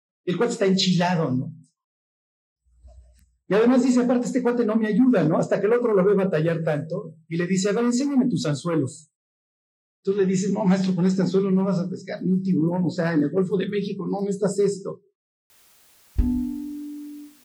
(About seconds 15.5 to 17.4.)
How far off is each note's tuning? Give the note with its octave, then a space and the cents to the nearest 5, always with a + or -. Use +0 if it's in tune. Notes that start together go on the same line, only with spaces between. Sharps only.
B3 +0 D4 +0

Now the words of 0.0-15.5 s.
El cuate está enchilado, ¿no? Y además dice, aparte, este cuate no me ayuda, ¿no? Hasta que el otro lo ve batallar tanto y le dice, a ver, enséñame tus anzuelos. Tú le dices, no, maestro, con este anzuelo no vas a pescar ni un tiburón, o sea, en el Golfo de México no, no estás esto.